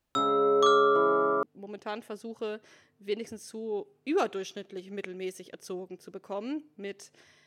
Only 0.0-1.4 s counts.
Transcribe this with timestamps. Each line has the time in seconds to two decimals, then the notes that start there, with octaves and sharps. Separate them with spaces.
0.15 C#3 G#3 E6
0.63 D6 F6
0.95 E3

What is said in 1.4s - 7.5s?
momentan versuche, wenigstens zu überdurchschnittlich mittelmäßig erzogen zu bekommen, mit